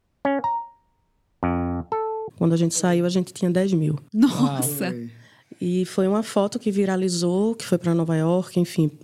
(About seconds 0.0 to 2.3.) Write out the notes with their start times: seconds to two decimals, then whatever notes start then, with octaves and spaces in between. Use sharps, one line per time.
0.25 C#4
0.44 A#5
1.43 F2
1.92 A4